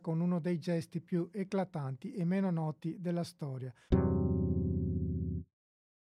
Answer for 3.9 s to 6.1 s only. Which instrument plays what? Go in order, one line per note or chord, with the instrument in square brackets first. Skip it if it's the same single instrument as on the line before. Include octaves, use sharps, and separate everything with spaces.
[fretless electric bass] E2 G2 C3 F#3